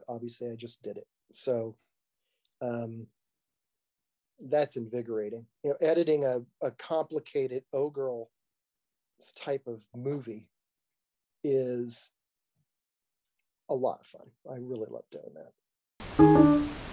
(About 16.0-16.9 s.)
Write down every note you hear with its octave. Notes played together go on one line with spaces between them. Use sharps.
D#3 G#4
D4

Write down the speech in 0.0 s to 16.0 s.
Obviously, I just did it. So um, that's invigorating. You know, editing a, a complicated O girl type of movie is a lot of fun. I really love doing that